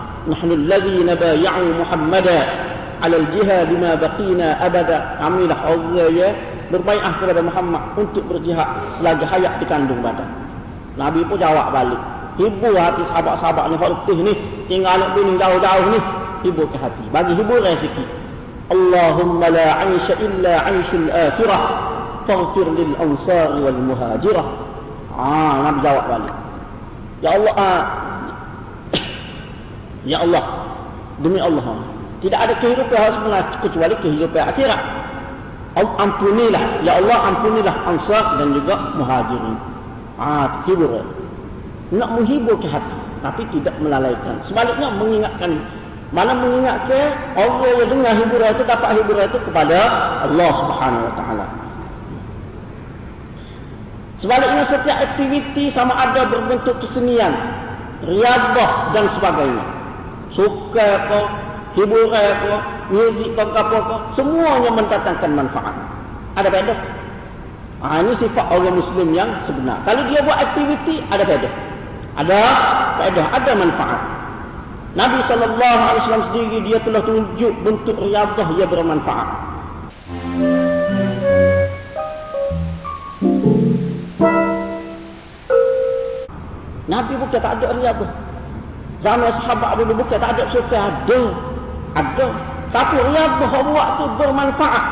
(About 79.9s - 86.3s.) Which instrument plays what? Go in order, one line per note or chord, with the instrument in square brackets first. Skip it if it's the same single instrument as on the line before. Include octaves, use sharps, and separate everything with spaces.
[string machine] F2 C4
[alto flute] D5
[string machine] B2 G3 F#6
[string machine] F#2 C#7 [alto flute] C#5
[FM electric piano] D#5 G5 D#6
C#5
E2
C#6 D6
G3 C4 D4 F4
C#3 F3 G3 A#3 G#4 A4
[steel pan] G3 E4 A#4 E5
[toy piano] A#4 C5